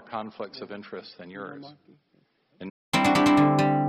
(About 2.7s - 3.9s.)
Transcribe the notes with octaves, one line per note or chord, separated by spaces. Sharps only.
G3 C4 E4
D4 F#4
G3 E4 G4
C4 E4
D3
G3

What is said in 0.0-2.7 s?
conflicts of interest than yours. In